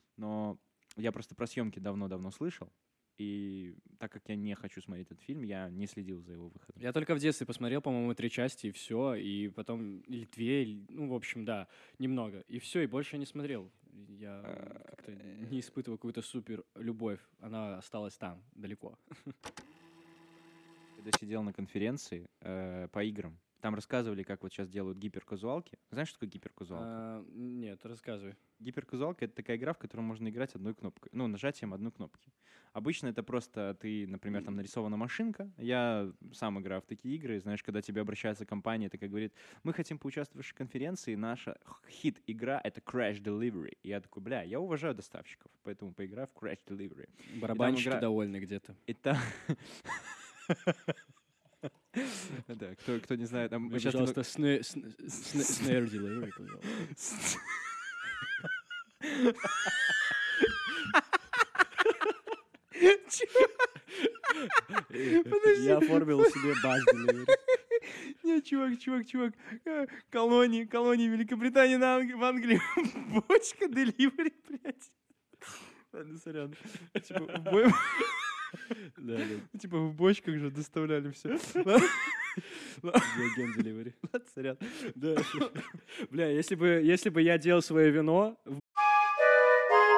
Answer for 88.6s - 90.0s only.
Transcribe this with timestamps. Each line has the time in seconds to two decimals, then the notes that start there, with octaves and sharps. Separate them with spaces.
88.76 G#5 D6
89.18 B4 D5 D#5
89.70 G#4 F5 A#5 C6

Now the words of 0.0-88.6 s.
Но я просто про съемки давно-давно слышал, и так как я не хочу смотреть этот фильм, я не следил за его выходом. Я только в детстве посмотрел, по-моему, три части, и все, и потом или две, или- ну, в общем, да, немного. И все, и больше не смотрел. Я как-то не испытываю какую-то супер любовь. Она осталась там, далеко. Когда сидел на конференции э, по играм, там рассказывали, как вот сейчас делают гиперказуалки. Знаешь, что такое гиперказуалка? А, Нет, рассказывай. Гиперказуалка— это такая игра, в которой можно играть одной кнопкой, ну, нажатием одной кнопки. Обычно это просто ты, например, там нарисована машинка. Я сам играю в такие игры. Знаешь, когда тебе обращается компания, такая говорит, мы хотим поучаствовать в вашей конференции, наша хит-игра— это Crash Delivery. И я такой, бля, я уважаю доставщиков, поэтому поиграю в Crash Delivery. Барабанщики игра- довольны где-то. И та- Да, кто, кто не знает, там пожалуйста, сне- сне- сне- snare delivery, пожалуйста. Я оформил себе бас delivery. Не, чувак, чувак, чувак. э, Колонии, колонии Великобритании на в Англии. Бочка деливери, блядь. Ладно, сорян. Типа. Типа в бочках же доставляли все. Диоген delivery. Ладно, сорян. Да. Бля, если бы, если бы я делал свое вино в